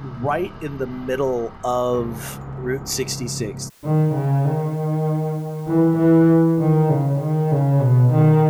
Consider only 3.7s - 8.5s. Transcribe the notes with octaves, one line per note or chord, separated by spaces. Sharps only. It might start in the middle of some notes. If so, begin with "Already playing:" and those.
D#3
C#3
D#3
E3
E3
D#3
C#3
D#3
C#3
B2
D#3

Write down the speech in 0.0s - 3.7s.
right in the middle of Route 66,